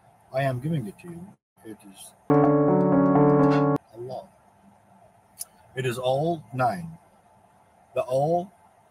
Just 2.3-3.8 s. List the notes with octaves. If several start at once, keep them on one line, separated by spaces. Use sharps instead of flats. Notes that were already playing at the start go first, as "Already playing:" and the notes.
Already playing: D3 C#4
D3
F#3
C#4
D3
C#4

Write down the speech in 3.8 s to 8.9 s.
Allah. It is all nine. The all